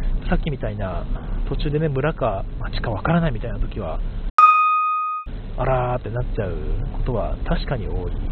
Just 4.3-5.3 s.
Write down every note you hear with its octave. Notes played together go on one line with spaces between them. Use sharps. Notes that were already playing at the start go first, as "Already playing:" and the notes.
D#6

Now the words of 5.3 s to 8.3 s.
あらーってなっちゃうことは確かに多い